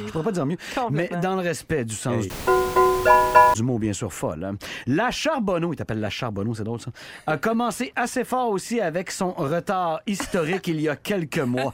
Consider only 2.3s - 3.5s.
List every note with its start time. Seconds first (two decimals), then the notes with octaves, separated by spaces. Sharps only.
2.47 F#4 B4 F#5
2.76 F#4 B4 F#5
3.05 B4 D#5 G#5 B5
3.35 B4 D#5 G#5 B5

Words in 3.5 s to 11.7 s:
du mot, bien sûr, folle. hein. La Charbonneau, il t'appelle la Charbonneau, c'est drôle ça, a commencé assez fort aussi avec son retard historique il y a quelques mois.